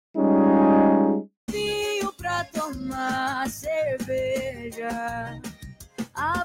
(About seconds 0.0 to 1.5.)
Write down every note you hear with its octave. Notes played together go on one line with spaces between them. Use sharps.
G3 G#3 C#4 D#4 F4 G#4